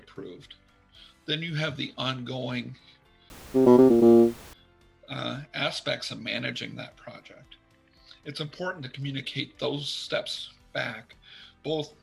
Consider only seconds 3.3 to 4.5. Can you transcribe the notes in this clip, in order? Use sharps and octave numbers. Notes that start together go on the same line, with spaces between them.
C3
B2
C3
A#2
A#2